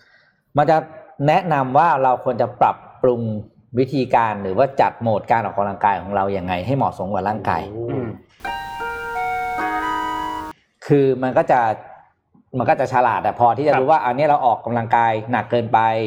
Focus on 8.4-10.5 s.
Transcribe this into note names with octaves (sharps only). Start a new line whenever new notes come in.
G5 A#5
A#4
F#5
D#4 F#4 G#4
B5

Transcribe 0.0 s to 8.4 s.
มันจะแนะนำว่าเราควรจะปรับปรุงวิธีการหรือว่าจัดโหมดการออกกำลังกายของเราอย่างไง ให้เหมาะสมกับร่างกายอืม